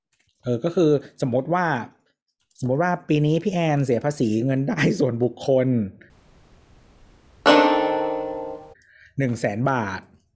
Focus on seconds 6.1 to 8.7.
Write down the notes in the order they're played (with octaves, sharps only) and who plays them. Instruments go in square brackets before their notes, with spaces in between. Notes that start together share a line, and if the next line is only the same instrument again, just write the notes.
[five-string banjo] D#3 C4 D4 A4